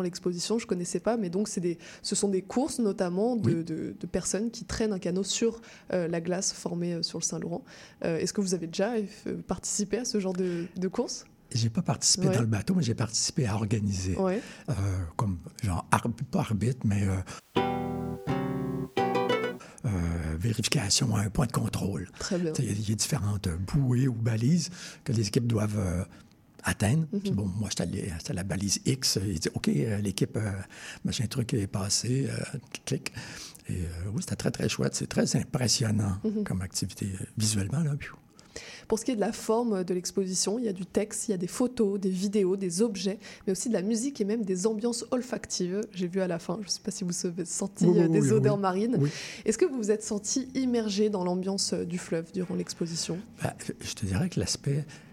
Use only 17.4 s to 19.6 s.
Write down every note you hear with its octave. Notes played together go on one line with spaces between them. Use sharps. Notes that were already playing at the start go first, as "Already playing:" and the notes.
E2 B2 G3 G4 B4
D2 C3 F#3
C2 B2 F#3 G4 B4
G4 B4
B4
A4 C5
B4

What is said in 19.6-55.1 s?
euh, vérification à un point de contrôle. Très bien. Il y, a- il y a différentes bouées ou balises que les équipes doivent atteindre. Mhm. Puis bon, moi, j'étais à la balise X. Il dit, OK, l'équipe, machin truc est passé. clic. Et oui, c'était très, très chouette. C'est très impressionnant Mhm. comme activité visuellement. Là. Puis, Pour ce qui est de la forme de l'exposition, il y a du texte, il y a des photos, des vidéos, des objets, mais aussi de la musique et même des ambiances olfactives. J'ai vu à la fin, je ne sais pas si vous avez senti Oui, oui, euh, des oui, odeurs marines. Est-ce que vous vous êtes senti immergé dans l'ambiance euh, du fleuve durant l'exposition? Ben, je te dirais que l'aspect